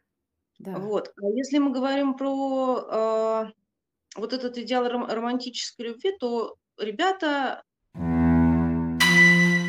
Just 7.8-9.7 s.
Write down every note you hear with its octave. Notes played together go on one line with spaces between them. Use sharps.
E2
F3 B6